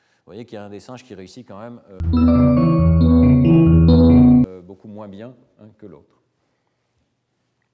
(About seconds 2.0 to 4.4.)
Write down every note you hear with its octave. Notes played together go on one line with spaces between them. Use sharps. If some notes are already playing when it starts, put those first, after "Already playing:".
Already playing: E2
B3 E6
D5 D6
C#3
E3 C#5 C#6
E2
B3
C#3
E3
E2
B3
C#3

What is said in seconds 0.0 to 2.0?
Vous voyez qu'il y a un des singes qui réussit quand même